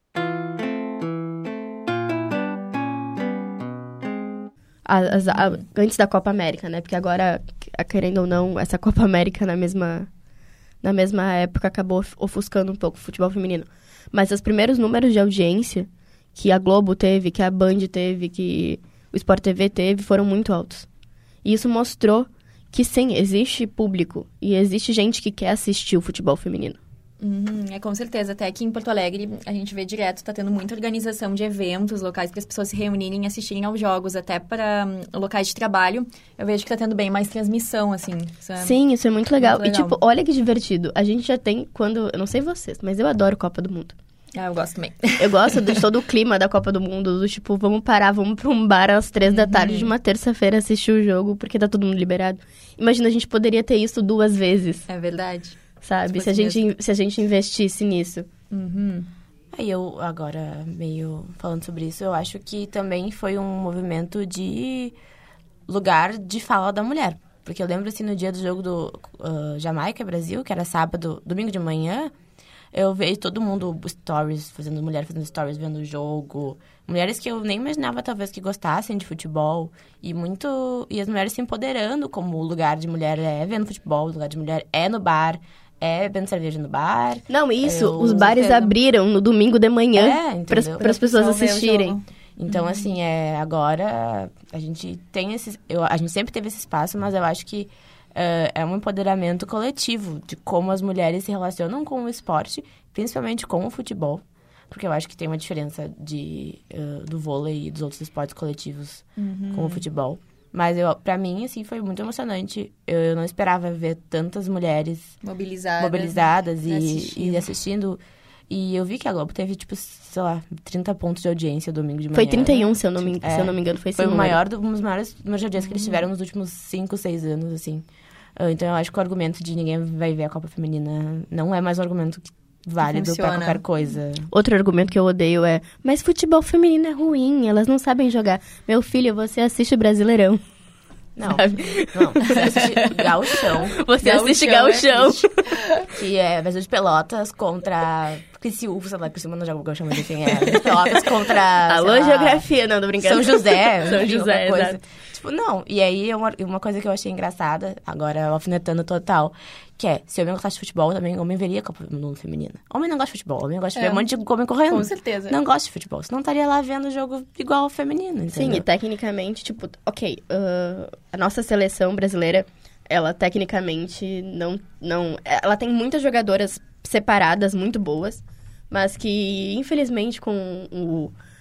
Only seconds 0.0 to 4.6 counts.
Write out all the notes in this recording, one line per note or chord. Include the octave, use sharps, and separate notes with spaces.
E3 F4
A3 C4
E3
A3 C4
A#2 F4
E4
G3 B3 D4
A#2 C#4
G3 B3
B2
G#3 C4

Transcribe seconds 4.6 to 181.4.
A, antes da Copa América, né? Porque agora, querendo ou não, essa Copa América na mesma, na mesma época acabou ofuscando um pouco o futebol feminino. Mas os primeiros números de audiência que a Globo teve, que a Band teve, que o Sport TV teve, foram muito altos. E isso mostrou que sim, existe público e existe gente que quer assistir o futebol feminino. Uhum, é com certeza. Até aqui em Porto Alegre, a gente vê direto, está tendo muita organização de eventos locais para as pessoas se reunirem e assistirem aos jogos, até para um, locais de trabalho. Eu vejo que está tendo bem mais transmissão, assim. Isso é Sim, isso é muito legal. muito legal. E, tipo, olha que divertido. A gente já tem, quando. Eu não sei vocês, mas eu adoro Copa do Mundo. Ah, eu gosto também. Eu gosto de todo o clima da Copa do Mundo, do tipo, vamos parar, vamos pra um bar às três uhum. da tarde de uma terça-feira assistir o jogo, porque tá todo mundo liberado. Imagina, a gente poderia ter isso duas vezes. É verdade. Sabe? Se a, gente, se a gente investisse nisso. Uhum. Aí eu, agora, meio falando sobre isso, eu acho que também foi um movimento de lugar de fala da mulher. Porque eu lembro, assim, no dia do jogo do uh, Jamaica-Brasil, que era sábado, domingo de manhã, eu vejo todo mundo stories, fazendo mulher fazendo stories, vendo o jogo. Mulheres que eu nem imaginava, talvez, que gostassem de futebol. E muito. E as mulheres se empoderando como o lugar de mulher é vendo futebol, o lugar de mulher é no bar. É bebendo cerveja no bar. Não, isso. Os bares abriram no domingo de manhã é, para as pessoas assistirem. Então, uhum. assim, é, agora a gente tem esse. Eu, a gente sempre teve esse espaço, mas eu acho que uh, é um empoderamento coletivo de como as mulheres se relacionam com o esporte, principalmente com o futebol. Porque eu acho que tem uma diferença de, uh, do vôlei e dos outros esportes coletivos uhum. com o futebol. Mas eu, pra mim, assim, foi muito emocionante. Eu, eu não esperava ver tantas mulheres mobilizadas, mobilizadas e, assistindo. e assistindo. E eu vi que a Globo teve, tipo, sei lá, 30 pontos de audiência domingo de manhã. Foi 31, se eu não me, é, se eu não me engano, foi Foi o maior, um dos maiores números de audiência uhum. que eles tiveram nos últimos 5, 6 anos, assim. Ah, então eu acho que o argumento de ninguém vai ver a Copa Feminina não é mais um argumento válido para qualquer coisa. Outro argumento que eu odeio é: mas futebol feminino é ruim, elas não sabem jogar. Meu filho, você assiste Brasileirão. Não, sabe? não, você assiste Gauchão. Você Gauchão assiste Gauchão. É que é Brasil de Pelotas contra Criciúma, sei lá, Criciúma não joga Gauchão, mas enfim, é Pelotas contra... Alô, geografia, não, tô brincando. São José. São José, exato. Tipo, não. E aí, uma, uma coisa que eu achei engraçada, agora alfinetando total, que é, se homem gostasse de futebol, também homem veria Copa do Mundo feminina. Homem não gosta de futebol, homem gosta de é. ver um monte de homem correndo. Com certeza. Não gosta de futebol, senão estaria lá vendo o jogo igual ao feminino, entendeu? Sim, e tecnicamente, tipo, ok, uh, a nossa seleção brasileira, ela tecnicamente não, não... Ela tem muitas jogadoras separadas, muito boas, mas que, infelizmente, com o